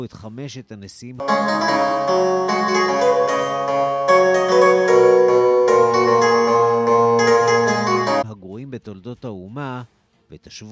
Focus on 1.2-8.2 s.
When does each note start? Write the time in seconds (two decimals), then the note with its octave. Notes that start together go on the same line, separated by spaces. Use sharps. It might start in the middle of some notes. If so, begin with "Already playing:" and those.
Already playing: C#3
1.28 G#3 C#4
1.48 D#4
1.61 E4
1.68 C#3 D#4
2.08 F#3
2.48 G#3 F#4
2.68 F#4
2.75 G#4
2.88 C#3
3.01 B4
3.28 C#3 D#5
3.68 C#3
4.08 F#3 C#5
4.34 D#5
4.49 F#3 B4
4.62 C#5
4.88 B2 A#4
5.29 B2
5.68 A#2 A#4
5.94 F#4
6.08 A#2
6.22 G#4
6.48 A#2
6.87 A#2
7.19 G#4
7.27 A#2 A#4
7.48 G#4
7.67 G#3 G#4
7.87 F#4
8.07 C#3 D#4